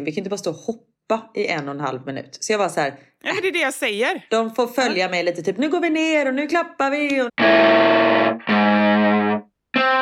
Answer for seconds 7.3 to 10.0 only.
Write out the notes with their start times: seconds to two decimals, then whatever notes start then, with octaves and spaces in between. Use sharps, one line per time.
7.40 A#2 E4
8.49 G#2
9.76 C4